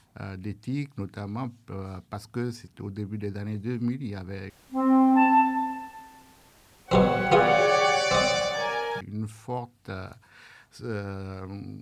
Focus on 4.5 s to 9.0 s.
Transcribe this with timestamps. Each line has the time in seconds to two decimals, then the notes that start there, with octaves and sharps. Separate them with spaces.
4.73 C4
5.16 A5
6.92 B2 F#3 C4 G4 C#5 F#5
7.32 B3 F4 G#4 D5
8.11 C4 D#5
8.57 A#4 G#5